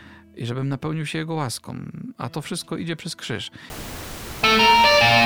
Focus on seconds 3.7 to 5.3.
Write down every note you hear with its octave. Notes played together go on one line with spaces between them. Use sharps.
A3
A#4
D5
A#2